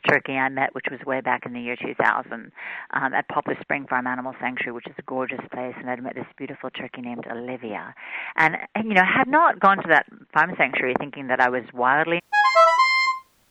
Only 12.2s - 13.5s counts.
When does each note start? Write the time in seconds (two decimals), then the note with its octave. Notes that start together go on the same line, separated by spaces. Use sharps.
12.33 G#5
12.44 C6
12.55 E5
12.67 B5
12.78 C6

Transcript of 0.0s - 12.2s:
turkey I met, which was way back in the year 2000 um, at Poplar Spring Farm Animal Sanctuary, which is a gorgeous place, and I'd met this beautiful turkey named Olivia, and, you know had not gone to that farm sanctuary thinking that I was wildly